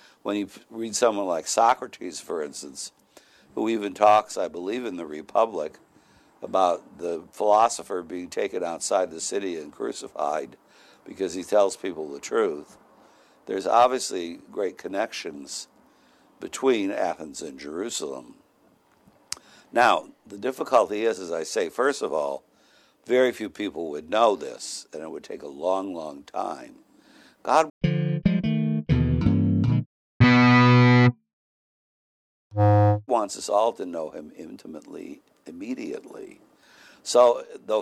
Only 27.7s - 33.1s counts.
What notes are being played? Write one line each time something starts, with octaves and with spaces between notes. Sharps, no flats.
D3 F3
F3 G3 G#3
D#3 A3
D#2 B2 D3 E3
G2 E3 A#3 C#4
A#2 D3 F3 G#3
B2 B3
G#2